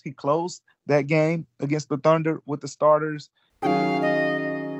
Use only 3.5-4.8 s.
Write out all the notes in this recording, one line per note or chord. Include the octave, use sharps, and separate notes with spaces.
D#3 F#3 C#4 G#4 F5 G5
D#5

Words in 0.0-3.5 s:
He closed that game against the Thunder with the starters,